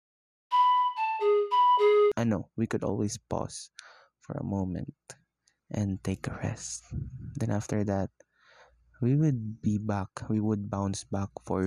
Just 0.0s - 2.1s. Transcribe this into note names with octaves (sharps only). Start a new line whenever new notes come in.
B5
A5
G#4
B5
G#4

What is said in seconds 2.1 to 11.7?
Ano, we could always pause for a moment and take a rest. Then after that, we would be back. We would bounce back for